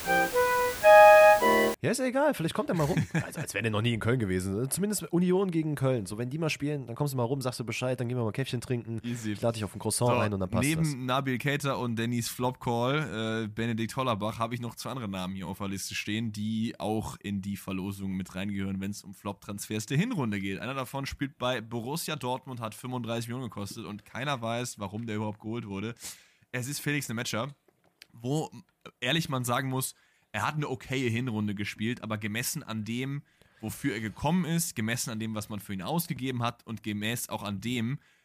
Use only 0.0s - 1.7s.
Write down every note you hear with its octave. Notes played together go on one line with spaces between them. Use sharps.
C2 F3 E4 G5
B4
D#5 G#5
D#2 A3 F4 B5